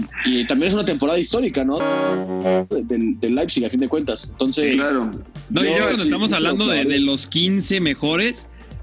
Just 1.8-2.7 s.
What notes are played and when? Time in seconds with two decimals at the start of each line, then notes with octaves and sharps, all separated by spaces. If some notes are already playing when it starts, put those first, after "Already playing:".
Already playing: D#3 C#4
1.89 F#3
2.07 F#2
2.26 F#2
2.44 F#2